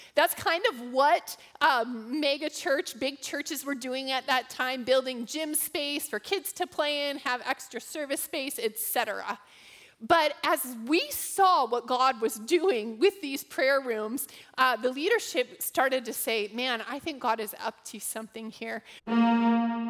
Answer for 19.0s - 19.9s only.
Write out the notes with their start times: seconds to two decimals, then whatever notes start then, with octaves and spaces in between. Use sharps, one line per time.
19.10 A#3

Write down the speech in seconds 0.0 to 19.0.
That's kind of what um, mega church, big churches were doing at that time, building gym space for kids to play in, have extra service space, etc. But as we saw what God was doing with these prayer rooms, uh, the leadership started to say, Man, I think God is up to something here.